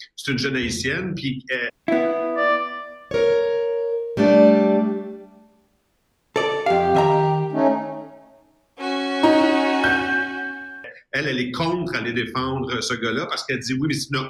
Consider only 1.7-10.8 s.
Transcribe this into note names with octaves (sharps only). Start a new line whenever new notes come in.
B3 E4
D5
A#4 C#5
G3 A3 D4 D5
A4 D5
F2 G4 F5
D#3 E5 A#5
A3 C#4 D#4
C#4 F#4
D#4
G6